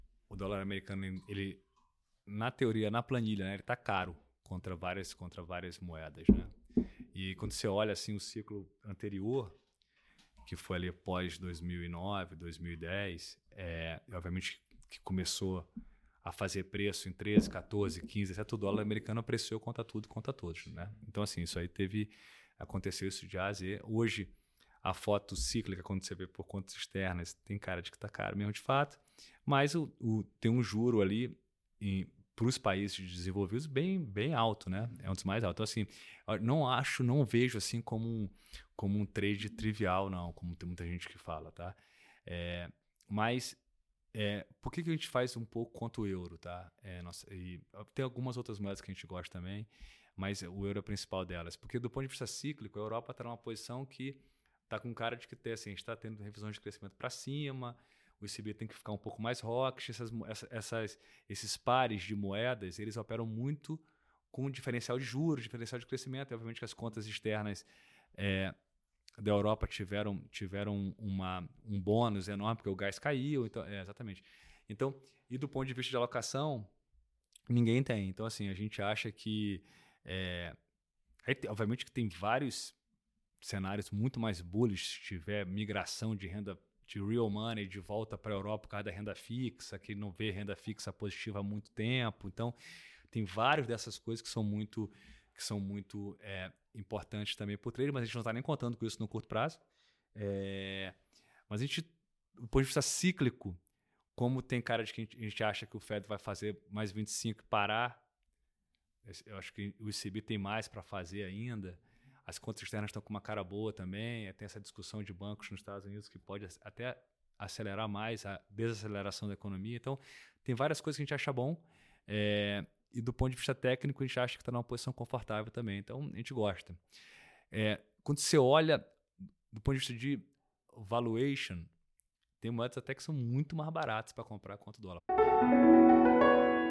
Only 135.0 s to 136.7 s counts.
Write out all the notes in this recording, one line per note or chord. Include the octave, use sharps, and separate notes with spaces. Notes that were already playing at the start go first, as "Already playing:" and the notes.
F#4
A4
F#4
B3
C#4
E4
F#4
F#4
B4
C#5